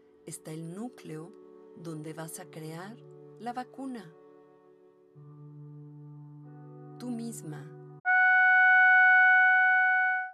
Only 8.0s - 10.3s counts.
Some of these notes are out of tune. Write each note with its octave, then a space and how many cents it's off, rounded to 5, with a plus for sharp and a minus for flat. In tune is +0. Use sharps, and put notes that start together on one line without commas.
F#5 +5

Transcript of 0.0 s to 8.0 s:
está el núcleo donde vas a crear la vacuna. Tú misma,